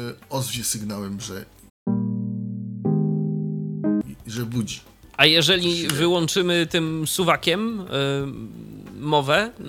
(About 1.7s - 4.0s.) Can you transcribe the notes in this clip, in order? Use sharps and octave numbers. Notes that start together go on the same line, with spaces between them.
A#2 G3 A#3
D#3 G#3 B3 G4
G#3 D#4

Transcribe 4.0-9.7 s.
że budzi. A jeżeli wyłączymy tym suwakiem y, mowę,